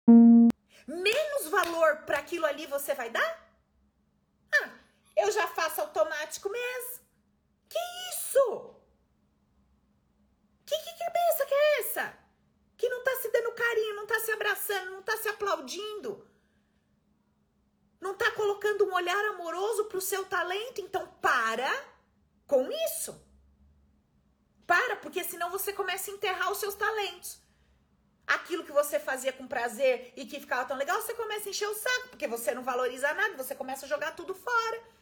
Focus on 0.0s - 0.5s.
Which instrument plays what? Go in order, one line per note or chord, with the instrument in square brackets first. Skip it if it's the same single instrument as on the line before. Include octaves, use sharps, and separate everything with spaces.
[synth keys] A#3